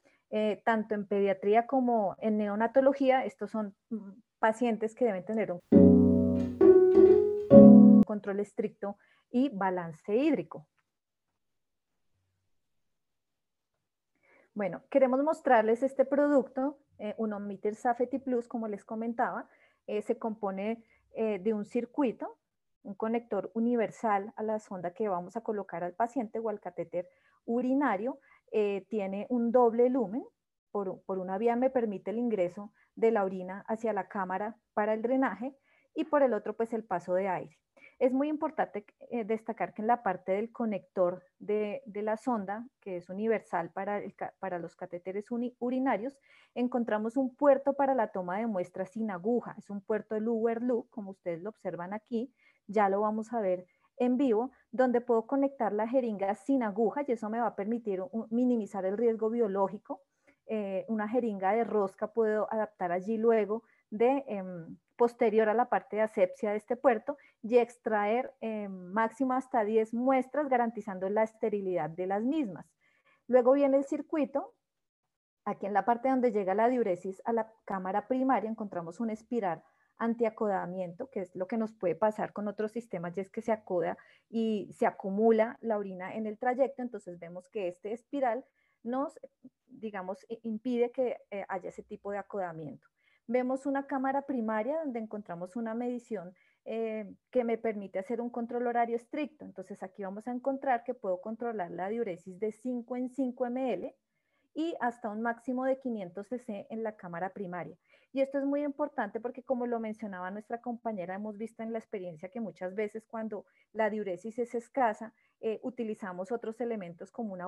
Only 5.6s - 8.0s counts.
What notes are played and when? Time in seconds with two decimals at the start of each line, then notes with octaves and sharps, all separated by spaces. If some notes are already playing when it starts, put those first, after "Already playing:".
5.72 F#2 F#3 B3 G#4
6.61 F#4
6.95 F#4
7.06 G#4
7.50 C#3 G#3 B3 C#5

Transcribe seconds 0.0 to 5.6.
eh, tanto en pediatría como en neonatología, estos son mm, pacientes que deben tener un